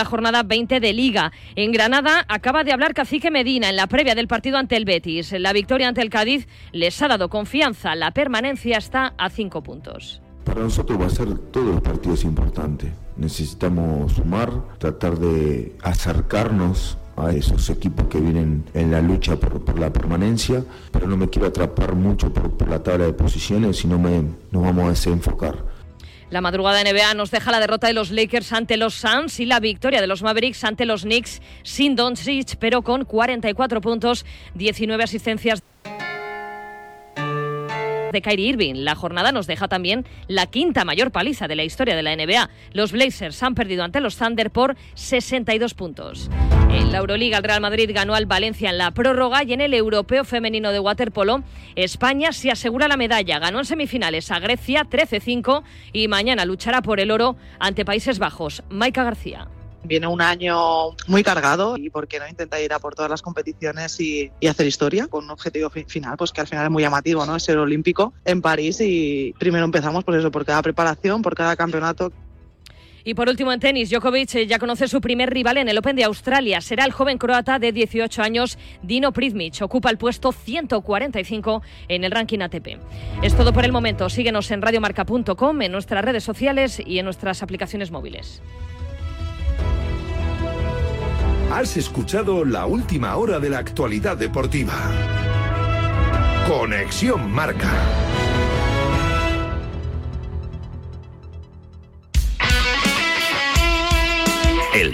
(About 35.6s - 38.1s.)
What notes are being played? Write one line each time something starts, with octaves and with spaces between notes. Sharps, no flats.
G#3
F4 F#5
D3 D5
A3 A4 E5 F5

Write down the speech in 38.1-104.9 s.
de Kyrie Irving. La jornada nos deja también la quinta mayor paliza de la historia de la NBA. Los Blazers han perdido ante los Thunder por 62 puntos. En la Euroliga, el Real Madrid ganó al Valencia en la prórroga y en el Europeo Femenino de Waterpolo, España se asegura la medalla. Ganó en semifinales a Grecia 13-5 y mañana luchará por el oro ante Países Bajos. Maika García. Viene un año muy cargado y por qué no intenta ir a por todas las competiciones y, hacer historia con un objetivo final, pues que al final es muy llamativo, ¿no? Es ser olímpico en París y primero empezamos por eso, por cada preparación, por cada campeonato. Y por último en tenis, Djokovic ya conoce su primer rival en el Open de Australia. Será el joven croata de 18 años, Dino Prizmic. Ocupa el puesto 145 en el ranking ATP. Es todo por el momento. Síguenos en radiomarca.com, en nuestras redes sociales y en nuestras aplicaciones móviles. Has escuchado la última hora de la actualidad deportiva. Conexión Marca. El